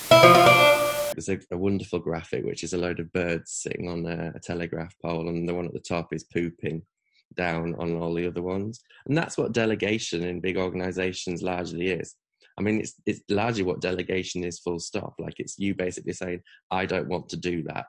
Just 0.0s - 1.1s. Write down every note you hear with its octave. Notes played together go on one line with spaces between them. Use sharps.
E4
F3
F4
D4